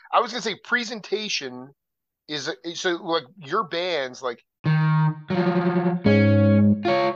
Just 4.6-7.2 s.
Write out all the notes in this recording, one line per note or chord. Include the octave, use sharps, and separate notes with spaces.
D#3
F3 F#3
G#2 C#4
F4 C#5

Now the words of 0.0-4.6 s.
I was gonna say presentation is so like your bands like